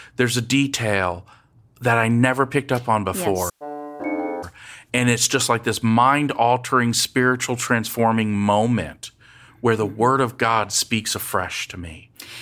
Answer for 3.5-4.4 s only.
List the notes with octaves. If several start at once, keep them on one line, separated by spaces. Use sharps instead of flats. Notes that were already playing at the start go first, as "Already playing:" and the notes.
D3
F2 D4 D#4 C#7
G#4 G5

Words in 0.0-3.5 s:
there's a detail that I never picked up on before.